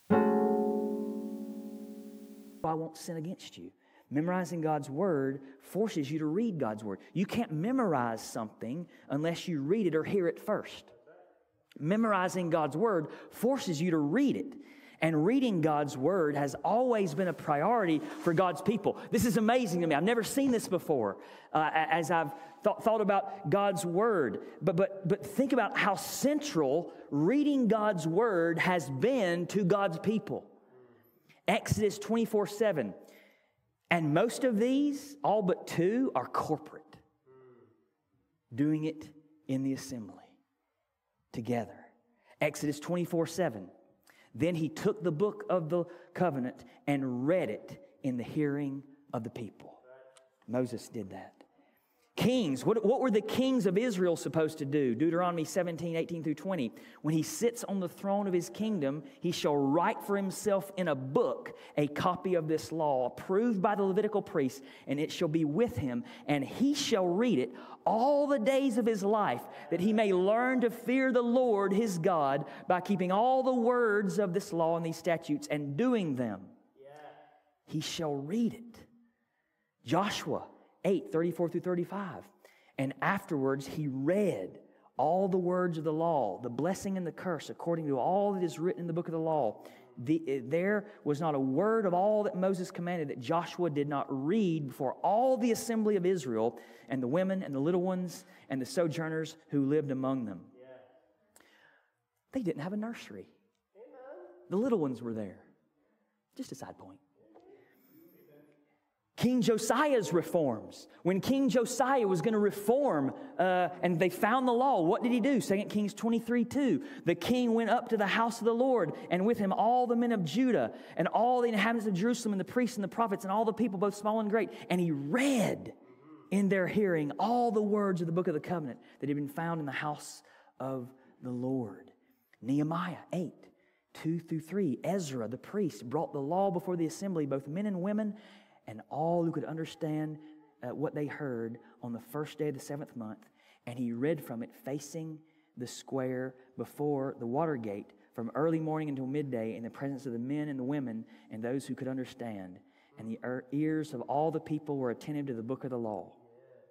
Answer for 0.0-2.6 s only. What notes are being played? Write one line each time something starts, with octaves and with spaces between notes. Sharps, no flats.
G#3 A3 C#4 F#4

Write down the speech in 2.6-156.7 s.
I won't sin against you. Memorizing God's word forces you to read God's word. You can't memorize something unless you read it or hear it first. Memorizing God's word forces you to read it. And reading God's word has always been a priority for God's people. This is amazing to me. I've never seen this before uh, as I've th- thought about God's word. But, but, but think about how central reading God's word has been to God's people. Exodus 24 7. And most of these, all but two, are corporate, doing it in the assembly together. Exodus 24 7. Then he took the book of the covenant and read it in the hearing of the people. Moses did that. Kings, what, what were the kings of Israel supposed to do? Deuteronomy 17, 18 through 20. When he sits on the throne of his kingdom, he shall write for himself in a book a copy of this law, approved by the Levitical priests, and it shall be with him, and he shall read it all the days of his life, that he may learn to fear the Lord his God by keeping all the words of this law and these statutes and doing them. Yeah. He shall read it. Joshua 8, 34 through 35. And afterwards, he read all the words of the law, the blessing and the curse, according to all that is written in the book of the law. The, eh, there was not a word of all that Moses commanded that Joshua did not read before all the assembly of Israel and the women and the little ones and the sojourners who lived among them. Yeah. They didn't have a nursery. Amen. The little ones were there. Just a side point. King Josiah's reforms. When King Josiah was going to reform uh, and they found the law, what did he do? 2 Kings 23 2. The king went up to the house of the Lord, and with him all the men of Judah, and all the inhabitants of Jerusalem, and the priests and the prophets, and all the people, both small and great. And he read in their hearing all the words of the book of the covenant that had been found in the house of the Lord. Nehemiah 8. 2 through 3. Ezra, the priest, brought the law before the assembly, both men and women, and all who could understand uh, what they heard on the first day of the seventh month. And he read from it facing the square before the water gate from early morning until midday in the presence of the men and the women and those who could understand. And the ears of all the people were attentive to the book of the law.